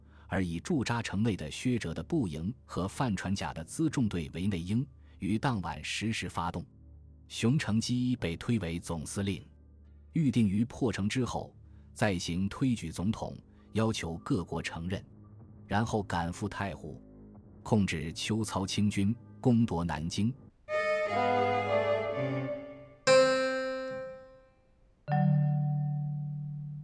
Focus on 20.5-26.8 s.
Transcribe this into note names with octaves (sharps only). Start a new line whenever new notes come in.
A4 D#5
G#2 B3 G#4 F5
A3 D5
C3 C#4 D5
C4
D3 F#3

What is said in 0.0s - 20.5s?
而以驻扎城内的薛哲的步营和范传甲的辎重队为内应，于当晚十时发动。熊成基被推为总司令，预定于破城之后再行推举总统，要求各国承认，然后赶赴太湖。控制秋操清军，攻夺南京，